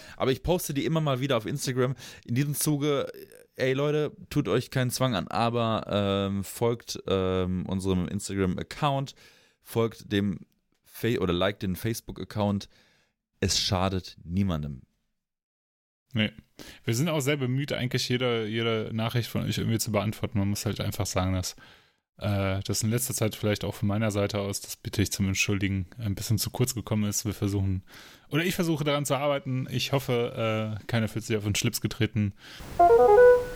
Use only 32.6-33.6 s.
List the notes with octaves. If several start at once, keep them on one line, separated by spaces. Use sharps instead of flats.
F4
A#4
B3
G#4
B4